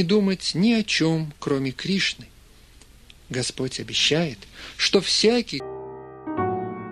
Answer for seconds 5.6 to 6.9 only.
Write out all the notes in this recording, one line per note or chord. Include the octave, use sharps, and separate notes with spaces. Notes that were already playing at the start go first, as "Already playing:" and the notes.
Already playing: C2 G4 D#5
D#4
A#1 A2 F#3 F#4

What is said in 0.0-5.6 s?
думать ни о чем, кроме Кришны. Господь обещает, что всякий,